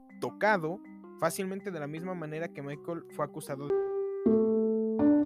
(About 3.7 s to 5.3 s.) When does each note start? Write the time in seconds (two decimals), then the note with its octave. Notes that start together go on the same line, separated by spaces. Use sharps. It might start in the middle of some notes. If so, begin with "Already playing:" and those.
Already playing: G4
4.26 A3
4.99 D4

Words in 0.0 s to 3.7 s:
tocado fácilmente de la misma manera que Michael fue acusado